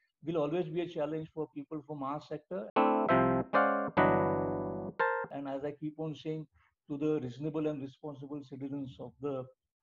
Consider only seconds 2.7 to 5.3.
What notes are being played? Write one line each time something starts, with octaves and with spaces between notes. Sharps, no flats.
A3 C4 D4 E4
C2 C3 F3 C5 E5
G#3 C#4 C5 D5 F5 F#5
G1 E3 F#3 D4 B4 D#5
A#4 C5 A5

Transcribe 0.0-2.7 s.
will always be a challenge for people from our sector.